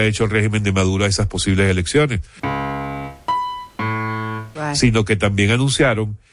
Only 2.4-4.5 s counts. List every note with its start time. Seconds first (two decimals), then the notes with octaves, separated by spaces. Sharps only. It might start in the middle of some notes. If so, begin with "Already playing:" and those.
2.43 C#2
3.28 B5
3.79 A2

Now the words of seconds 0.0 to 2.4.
hecho el régimen de Maduro a esas posibles elecciones,